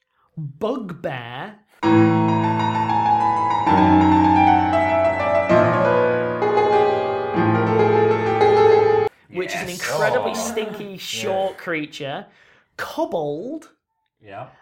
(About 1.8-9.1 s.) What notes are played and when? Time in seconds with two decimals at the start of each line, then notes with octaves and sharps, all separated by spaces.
1.83 A2 E3 A#5
2.28 A#5
2.44 A5
2.59 A#5
2.75 A5
2.89 G#5
3.06 G#5
3.20 B5
3.36 B5
3.50 A#5
3.66 F#2 D#3 A5
3.77 G#5
4.01 A#5
4.12 A5
4.24 G#5
4.36 G5
4.47 F#5
4.73 E5
4.89 E5
5.04 E5
5.19 D5
5.35 E5
5.49 A#2 F3 D#5
5.73 C#5
5.85 B4
6.42 G#4
6.57 G#4
6.72 G4
7.34 A2 F3
7.55 A#4
7.67 A4
7.79 G#4
7.95 A4
8.11 A4
8.26 G4
8.41 G#4
8.57 A4
8.71 G#4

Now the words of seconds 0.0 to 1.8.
bugbear,